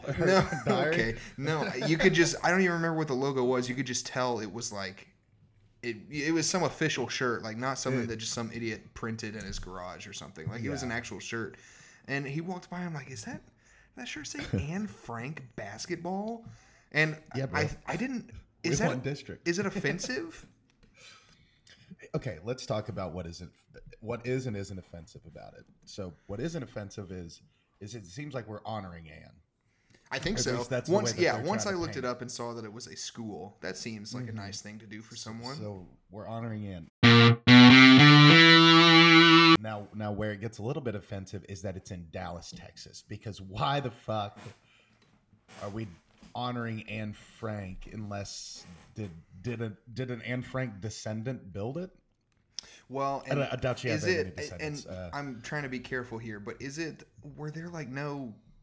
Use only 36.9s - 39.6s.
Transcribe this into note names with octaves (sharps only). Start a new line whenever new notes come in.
A#2
B2
C3
D3
E3